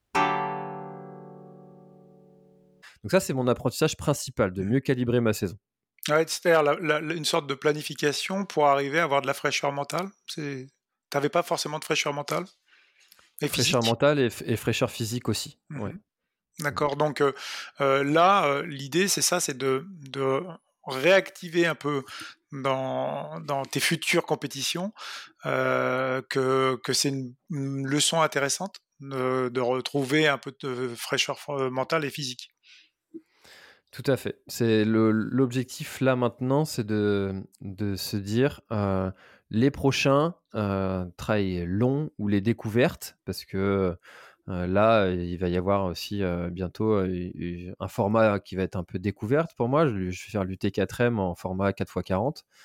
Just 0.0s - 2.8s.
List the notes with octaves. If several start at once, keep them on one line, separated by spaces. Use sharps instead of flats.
D3 F#3 A#3 G4 A4 B4